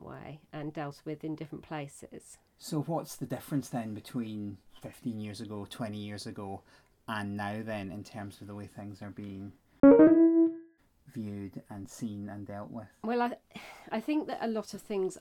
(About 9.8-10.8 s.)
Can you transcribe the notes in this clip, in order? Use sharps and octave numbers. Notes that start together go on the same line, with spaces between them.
C#4
A#4
D#4
E4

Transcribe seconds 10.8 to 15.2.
viewed and seen and dealt with? Well, I, I think that a lot of things